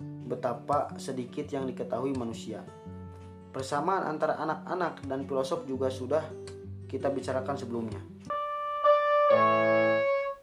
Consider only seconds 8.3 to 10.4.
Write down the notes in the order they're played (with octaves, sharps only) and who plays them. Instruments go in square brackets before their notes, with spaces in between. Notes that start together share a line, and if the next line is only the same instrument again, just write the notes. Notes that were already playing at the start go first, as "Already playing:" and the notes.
Already playing: [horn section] D5
D5
A2 E3 C#5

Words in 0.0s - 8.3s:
betapa sedikit yang diketahui manusia. Persamaan antara anak-anak dan filosof juga sudah kita bicarakan sebelumnya.